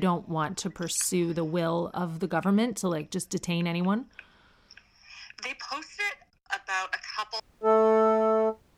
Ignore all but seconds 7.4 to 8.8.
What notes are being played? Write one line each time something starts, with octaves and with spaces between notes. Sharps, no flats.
A3 A4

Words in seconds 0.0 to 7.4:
don't want to pursue the will of the government to like just detain anyone? They posted about a couple